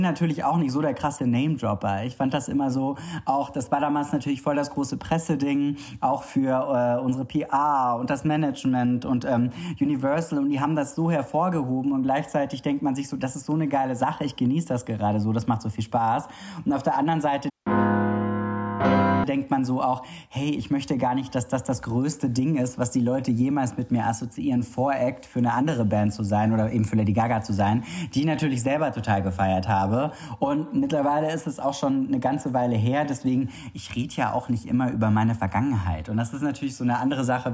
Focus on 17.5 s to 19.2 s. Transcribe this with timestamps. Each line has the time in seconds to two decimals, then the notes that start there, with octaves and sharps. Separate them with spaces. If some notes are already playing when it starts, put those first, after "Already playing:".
17.66 G#2 F3 G#3 B3
18.80 G2 E3 G3 C4